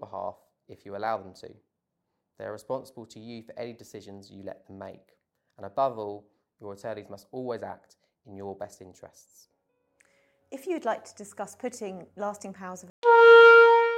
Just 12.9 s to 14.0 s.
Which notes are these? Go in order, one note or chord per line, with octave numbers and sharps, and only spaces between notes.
A#4